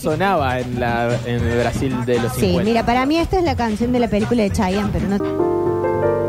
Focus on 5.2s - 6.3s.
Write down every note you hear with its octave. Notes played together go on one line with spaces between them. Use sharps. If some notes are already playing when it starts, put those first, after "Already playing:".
Already playing: G1 D#4 G4
F3 F4 A4
G1 F4 A4
A4 C5
G1
A#4 D5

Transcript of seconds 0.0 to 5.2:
sonaba en, la, en el Brasil de los Sí, 50. mira, para mí esta es la canción de la película de Chayanne, pero no